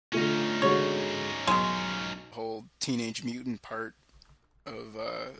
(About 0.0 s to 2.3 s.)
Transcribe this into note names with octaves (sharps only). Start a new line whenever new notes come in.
D3 A3 C#4 D#4 F4
D3 G#3 F#4 C#5
B1 D#3 G#3